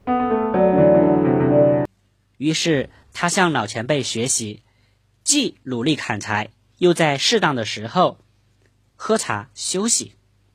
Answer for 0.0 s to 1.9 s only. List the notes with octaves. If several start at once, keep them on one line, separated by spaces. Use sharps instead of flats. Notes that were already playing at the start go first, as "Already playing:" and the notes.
B3 A4
B3
A3
F#3 D5
D3
E3
E3
D3 A4
C3
C3
D3 D5